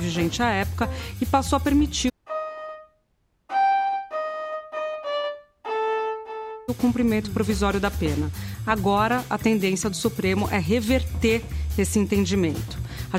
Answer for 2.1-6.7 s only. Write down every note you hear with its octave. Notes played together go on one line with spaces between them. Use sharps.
D#5
G5
D#5
D#5
D5
A4
A4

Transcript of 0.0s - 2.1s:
vigente à época e passou a permitir